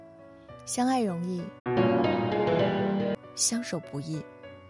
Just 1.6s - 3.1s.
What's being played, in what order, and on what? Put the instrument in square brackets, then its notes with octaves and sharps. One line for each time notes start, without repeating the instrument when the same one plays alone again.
[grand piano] B2
[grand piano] G2 A#2 [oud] C#4
[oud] D#4
G#3
E3
G3
D#3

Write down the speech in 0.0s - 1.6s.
相爱容易，